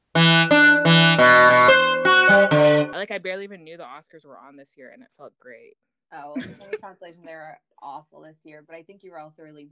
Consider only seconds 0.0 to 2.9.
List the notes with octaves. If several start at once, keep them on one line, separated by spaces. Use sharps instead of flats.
E3
D4
E3
B2
B2
C5
F#4
G3
D3